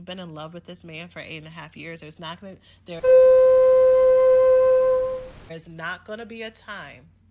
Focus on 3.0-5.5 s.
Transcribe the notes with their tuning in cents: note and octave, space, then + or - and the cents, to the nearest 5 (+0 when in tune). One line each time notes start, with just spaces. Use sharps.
C5 -25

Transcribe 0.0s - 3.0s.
been in love with this man for eight and a half years, there's not gonna, there